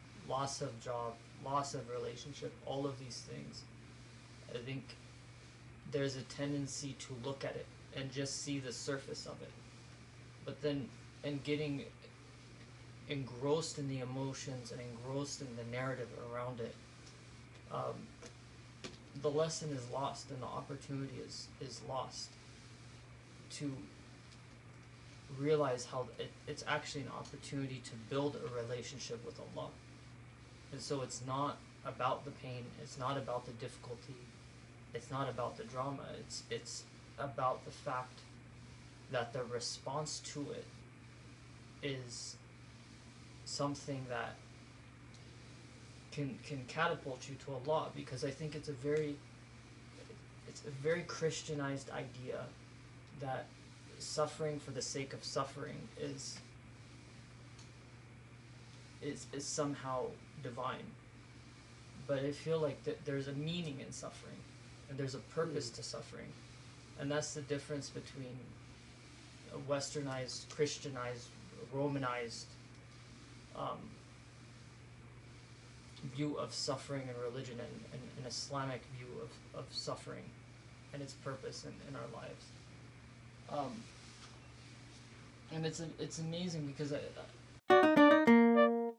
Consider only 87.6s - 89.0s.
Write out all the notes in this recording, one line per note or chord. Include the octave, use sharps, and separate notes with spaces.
F#4 D5
D#4
D4 D5
D#4
A#3
D5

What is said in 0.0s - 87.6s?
loss of job, loss of relationship, all of these things, I think there's a tendency to look at it and just see the surface of it. But then, and getting engrossed in the emotions and engrossed in the narrative around it, um, the lesson is lost and the opportunity is is lost to realize how it, it's actually an opportunity to build a relationship with Allah. And so it's not about the pain, it's not about the difficulty, it's not about the drama, it's it's about the fact that the response to it is something that can can catapult you to Allah because I think it's a very it's a very Christianized idea that suffering for the sake of suffering is is is somehow divine. But I feel like that there's a meaning in suffering and there's a purpose to suffering. And that's the difference between a westernized, Christianized, Romanized um, view of suffering and religion and, and an Islamic view of, of suffering and its purpose in, in our lives. Um, and it's it's amazing because I,